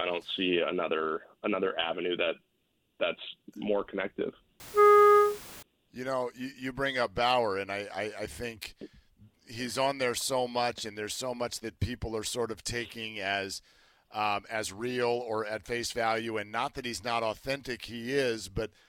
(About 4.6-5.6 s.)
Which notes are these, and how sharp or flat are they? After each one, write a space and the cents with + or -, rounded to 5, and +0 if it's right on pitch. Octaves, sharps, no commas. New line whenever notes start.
G#4 -5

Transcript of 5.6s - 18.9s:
You know, you, you bring up Bauer, and I, I, I think he's on there so much, and there's so much that people are sort of taking as um, as real or at face value. And not that he's not authentic, he is, but